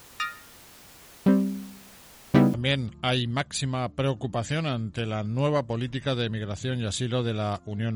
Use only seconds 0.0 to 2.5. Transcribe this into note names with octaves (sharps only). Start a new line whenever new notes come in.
D#6 F6 A6 A#6 D7
G3 C4
C#3 G3 B3 D#4 E4